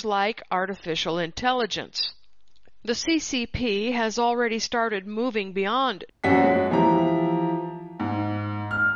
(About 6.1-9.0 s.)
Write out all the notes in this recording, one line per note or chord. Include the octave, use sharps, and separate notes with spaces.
F#2 F3 F#4 B6
G#3
E3 F3 G4 E5 A#5
G#2
F6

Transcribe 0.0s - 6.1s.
like artificial intelligence. The CCP has already started moving beyond